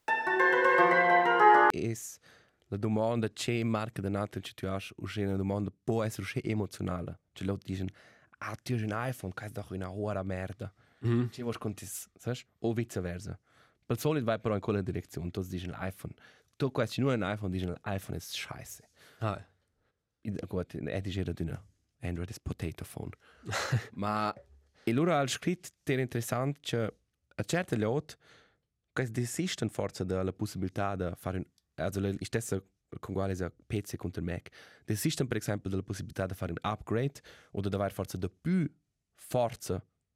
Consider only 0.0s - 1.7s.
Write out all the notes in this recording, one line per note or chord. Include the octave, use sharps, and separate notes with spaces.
A5
F#4
C5
B4
C5
F3
B5
G5
A#4
G#4
D4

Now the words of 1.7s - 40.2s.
es la domanda c'è marca da natal che tu hai uscì una domanda può essere uscì emozionale cioè loro dicono ah tu hai un iPhone che è doch una ora merda Mhm. ci vuoi conti sai o viceversa per solito vai però in quella direzione tu dici iPhone tu questi nur un iPhone dici l'iPhone è scheiße Ah. Gut, è di gera d'una Android is potato phone. Ma e loro ha scritto ter interessant che a certe lot che desistono forza della possibilità di fare un, also la stessa con quale sa PC contro Mac. Desistono per esempio della possibilità di fare un upgrade o di avere forza di più forza